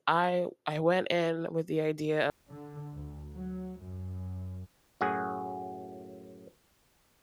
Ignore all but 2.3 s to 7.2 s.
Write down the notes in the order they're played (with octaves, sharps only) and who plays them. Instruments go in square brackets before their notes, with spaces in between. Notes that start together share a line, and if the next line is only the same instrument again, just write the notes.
[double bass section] D3
D2
F#3
F#2
[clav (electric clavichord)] F#2 A2 F#4 G#4